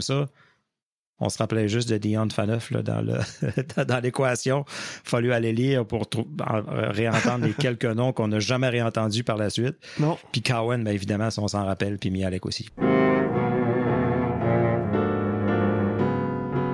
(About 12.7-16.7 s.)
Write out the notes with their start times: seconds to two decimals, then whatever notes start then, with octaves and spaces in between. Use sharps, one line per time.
12.80 G#2 C3 D#3 F#3 A#3
13.33 G#2 B2 D#3 F#3 A#3
13.86 F2 C#3 F3 A3
14.40 F2 A#2 C#3 F3 A3
14.93 G#2 F3 A#3 D4 F#4 A4
15.46 F3 A#3 D4 F#4 A4
15.99 C#3 F#3 B3
16.52 C#3 F#3 B3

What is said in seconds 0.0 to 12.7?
ça, on se rappelait juste de Dion Faneuf là, dans le dans l'équation. Fallu aller lire pour réentendre les quelques noms qu'on n'a jamais réentendus par la suite. Non. Puis Cowan, ben évidemment, si on s'en rappelle, puis Mialek aussi.